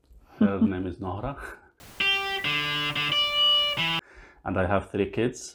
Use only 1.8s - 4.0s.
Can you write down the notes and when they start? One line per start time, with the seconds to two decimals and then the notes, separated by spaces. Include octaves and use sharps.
2.01 G4
2.45 D3
2.96 D3
3.12 D5
3.78 E3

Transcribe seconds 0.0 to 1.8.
Her name is Nohra.